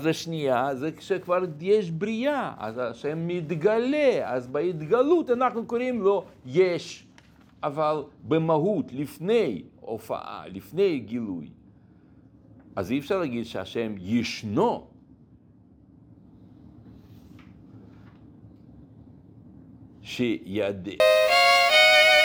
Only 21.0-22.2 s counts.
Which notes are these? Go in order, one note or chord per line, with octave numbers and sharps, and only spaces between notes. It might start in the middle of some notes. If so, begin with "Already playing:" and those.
Already playing: C5 D#5
C#5 F5
D#5 F#5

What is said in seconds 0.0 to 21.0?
זה שנייה? זה כשכבר יש בריאה, אז השם מתגלה, אז בהתגלות אנחנו קוראים לו יש. אבל במהות, לפני הופעה, לפני גילוי, אז אי אפשר להגיד שהשם ישנו. שיד...